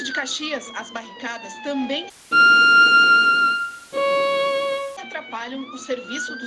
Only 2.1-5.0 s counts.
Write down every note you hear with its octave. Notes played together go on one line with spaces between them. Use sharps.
F6
C#5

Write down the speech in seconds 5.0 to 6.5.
atrapalham o serviço do